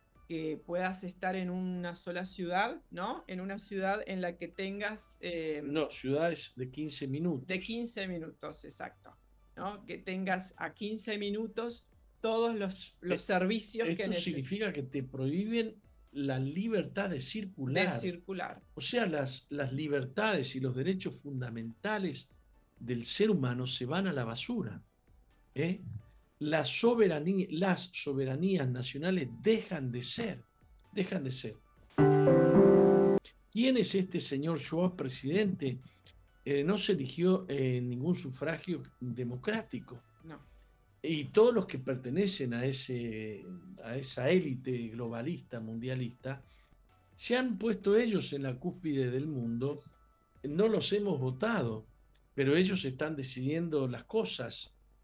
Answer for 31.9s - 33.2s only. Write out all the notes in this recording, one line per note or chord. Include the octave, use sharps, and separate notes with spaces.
D3 G4
E3 C4
F3 G3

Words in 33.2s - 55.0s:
¿Quién es este señor Schwab, presidente? Eh, no se eligió en ningún sufragio democrático. No y todos los que pertenecen a, ese, a esa élite globalista, mundialista, se han puesto ellos en la cúspide del mundo, no los hemos votado, pero ellos están decidiendo las cosas